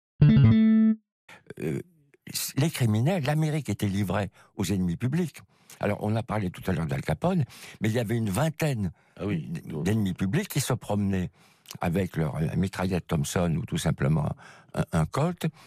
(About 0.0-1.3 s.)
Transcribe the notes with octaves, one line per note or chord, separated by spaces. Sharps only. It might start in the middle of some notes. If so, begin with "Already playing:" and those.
D3
A3
C#3
A2
A3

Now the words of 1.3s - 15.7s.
Euh, les criminels, l'Amérique était livrée aux ennemis publics. Alors, on a parlé tout à l'heure d'Al Capone, mais il y avait une vingtaine Ah oui. d'ennemis publics qui se promenaient avec leur mitraillette Thompson ou tout simplement un, un Colt,